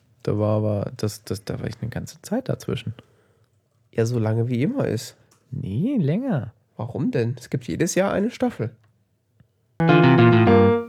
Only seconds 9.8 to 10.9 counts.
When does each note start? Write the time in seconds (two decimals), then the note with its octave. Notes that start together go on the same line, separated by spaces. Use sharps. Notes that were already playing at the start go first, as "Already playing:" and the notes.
Already playing: E3
9.89 D3 F4
10.04 C3
10.18 A#2 F4
10.33 A2
10.47 G2 A#3